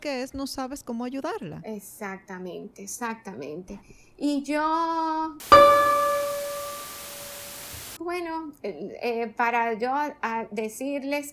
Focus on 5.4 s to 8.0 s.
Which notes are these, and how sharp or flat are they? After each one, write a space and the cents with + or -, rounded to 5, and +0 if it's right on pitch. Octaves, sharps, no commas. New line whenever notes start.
D5 -45 D6 +0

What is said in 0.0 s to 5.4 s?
qué es, no sabes cómo ayudarla. Exactamente, exactamente. Y yo,